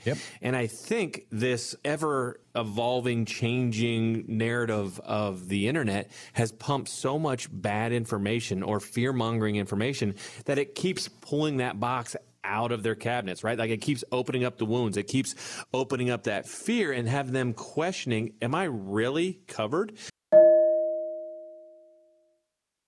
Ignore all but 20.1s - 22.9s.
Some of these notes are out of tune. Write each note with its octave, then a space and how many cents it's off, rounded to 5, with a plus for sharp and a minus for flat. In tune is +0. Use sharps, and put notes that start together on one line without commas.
F4 -40 D#5 +0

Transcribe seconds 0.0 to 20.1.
Yep. And I think this ever evolving, changing narrative of the internet has pumped so much bad information or fear mongering information that it keeps pulling that box out of their cabinets, right? Like it keeps opening up the wounds. It keeps opening up that fear and have them questioning, am I really covered?